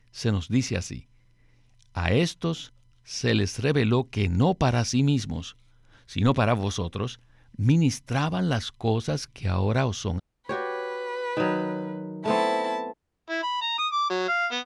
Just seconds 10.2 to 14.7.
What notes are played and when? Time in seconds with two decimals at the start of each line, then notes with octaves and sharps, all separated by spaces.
10.49 F#4 G4 B4 C#5
11.37 D#3 F#3
12.25 A3 B3 C4 E4 A5
13.30 E4
13.43 B5
13.61 A#5
13.78 D#6
13.92 D6
14.10 F#3
14.28 F5
14.51 B3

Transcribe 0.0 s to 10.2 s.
se nos dice así: A estos se les reveló que no para sí mismos, sino para vosotros, ministraban las cosas que ahora os son